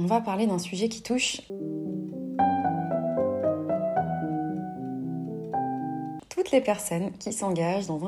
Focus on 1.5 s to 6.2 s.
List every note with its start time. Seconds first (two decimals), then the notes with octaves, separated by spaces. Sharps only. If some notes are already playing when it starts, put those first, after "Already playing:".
Already playing: G3
1.60 D#3
1.86 F#3
2.12 C4
2.39 F#2 G5
2.64 E3 F#5
2.91 B3 E5
3.17 G2 C5
3.43 D#3 D#5
3.69 F#3 E5
3.96 E2 F#5
4.22 D#3
4.49 F#3
4.76 C3
5.02 E3
5.28 A3
5.53 C3 G5
5.80 D#3